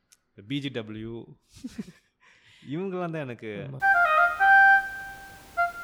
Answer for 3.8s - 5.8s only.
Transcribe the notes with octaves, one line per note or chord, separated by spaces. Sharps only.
G5
F5
D#5
F5
G5
F5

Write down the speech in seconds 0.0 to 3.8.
பிஜிடபிள்யூ இவங்கெல்லாம் தான் எனக்கு.